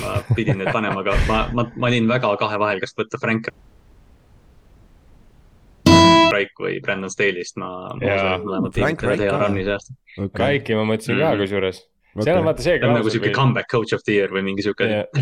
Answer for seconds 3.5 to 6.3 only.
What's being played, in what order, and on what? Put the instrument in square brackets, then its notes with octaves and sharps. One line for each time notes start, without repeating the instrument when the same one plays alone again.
[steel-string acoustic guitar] E4